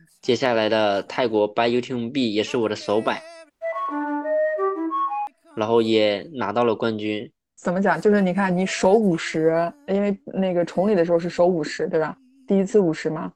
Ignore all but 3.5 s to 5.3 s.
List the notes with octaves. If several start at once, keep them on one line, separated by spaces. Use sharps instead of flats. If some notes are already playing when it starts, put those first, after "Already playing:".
E5
C#6
D4
D4
D#5
G4
E4
C#6
G#5